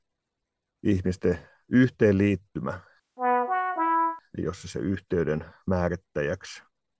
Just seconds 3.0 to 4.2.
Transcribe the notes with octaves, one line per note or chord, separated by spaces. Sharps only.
B3
F#4
E4